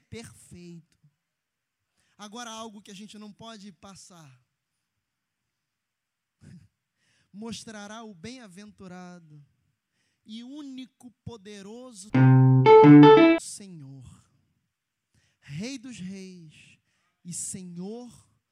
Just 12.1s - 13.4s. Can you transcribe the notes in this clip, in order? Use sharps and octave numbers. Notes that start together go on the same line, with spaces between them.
C3
A4
D3
A4
E4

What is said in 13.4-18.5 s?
Senhor, Rei dos Reis e Senhor